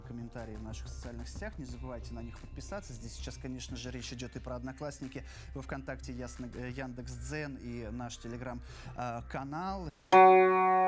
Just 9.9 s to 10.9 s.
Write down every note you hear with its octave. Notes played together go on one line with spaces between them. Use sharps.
F#3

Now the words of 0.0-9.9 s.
комментарии в наших социальных сетях. Не забывайте на них подписаться. Здесь сейчас, конечно же, речь идет и про Одноклассники, во Вконтакте, Ясно, э, Яндекс.Дзен и наш Телеграм-канал.